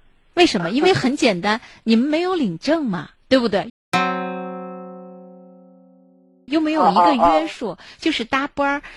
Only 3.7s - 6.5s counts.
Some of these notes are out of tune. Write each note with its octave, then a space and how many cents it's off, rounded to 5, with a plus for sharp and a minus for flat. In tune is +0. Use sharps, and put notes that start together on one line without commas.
F#3 +0 C4 +0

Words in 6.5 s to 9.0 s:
又没有一个约束，就是搭班儿，